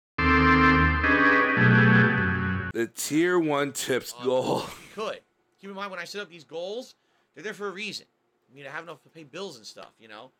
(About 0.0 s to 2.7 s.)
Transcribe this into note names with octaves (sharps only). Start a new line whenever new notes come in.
D#2 C4 A4 C6 D6 E6
C#4 D4 G4 G#4 B4 D#5
B2 F#3 A3 G4 G#4
F#2